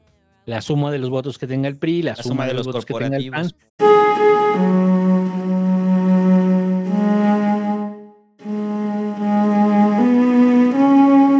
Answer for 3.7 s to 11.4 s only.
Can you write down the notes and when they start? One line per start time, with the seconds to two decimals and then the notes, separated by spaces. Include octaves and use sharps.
3.82 G#4
4.20 G#4
4.59 F#3
5.36 F#3
6.90 G#3
8.45 G#3
9.21 G#3
9.98 B3
10.76 C#4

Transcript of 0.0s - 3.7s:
La suma de los votos que tenga el PRI, la, suma, de los, votos que tenga el PAN.